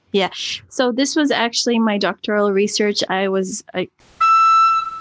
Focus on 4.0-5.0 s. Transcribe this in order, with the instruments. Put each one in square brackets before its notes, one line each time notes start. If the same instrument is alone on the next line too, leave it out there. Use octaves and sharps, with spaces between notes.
[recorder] E6